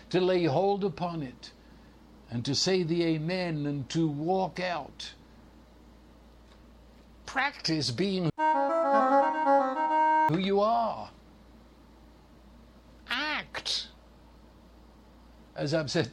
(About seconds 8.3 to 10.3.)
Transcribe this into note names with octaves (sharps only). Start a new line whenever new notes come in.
D#4
C#4
E4
C#4
A3
C4
C#4
D#4
D#4
C#4
C4
D#4
D#4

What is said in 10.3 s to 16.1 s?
who you are. Act. As I've said